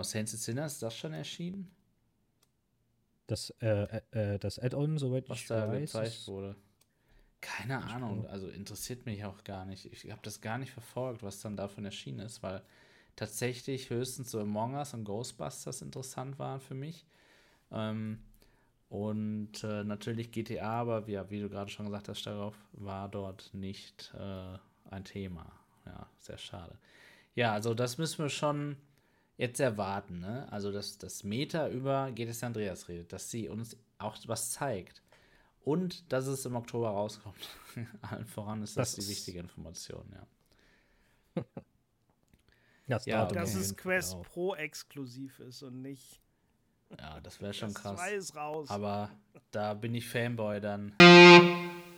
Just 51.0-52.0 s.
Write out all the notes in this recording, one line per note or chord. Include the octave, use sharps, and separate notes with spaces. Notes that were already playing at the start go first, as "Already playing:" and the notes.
Already playing: F3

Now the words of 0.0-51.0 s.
Saints and Sinners ist das schon erschienen? Das, äh, äh, das Add-on, soweit Was ich da weiß. gezeigt wurde. Keine Ahnung, glaube- also interessiert mich auch gar nicht. Ich habe das gar nicht verfolgt, was dann davon erschienen ist, weil tatsächlich höchstens so Among Us und Ghostbusters interessant waren für mich. Ähm, und äh, natürlich GTA, aber ja, wie du gerade schon gesagt hast, darauf war dort nicht äh, ein Thema. Ja, sehr schade. Ja, also das müssen wir schon jetzt erwarten, ne? Also, dass das Meta über GTS Andreas redet, dass sie uns auch was zeigt. Und dass es im Oktober rauskommt. Allen voran ist das, Das die ist- wichtige Information, ja. Das Ja, okay. Dass es Fall Quest auch. Pro exklusiv ist und nicht Ja, das wäre schon das krass. 2 ist raus. Aber da bin ich Fanboy dann.